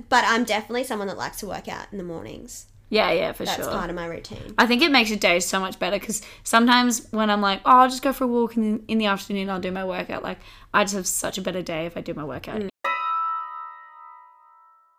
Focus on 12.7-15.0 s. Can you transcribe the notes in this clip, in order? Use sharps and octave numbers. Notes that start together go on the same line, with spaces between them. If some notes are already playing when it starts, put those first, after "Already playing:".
A#5 B5 D#6 E6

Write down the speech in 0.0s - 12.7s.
But I'm definitely someone that likes to work out in the mornings. Yeah, yeah, for That's sure. part of my routine. I think it makes your day so much better because sometimes when I'm like, oh, I'll just go for a walk in, in the afternoon I'll do my workout. Like, I just have such a better day if I do my workout mm.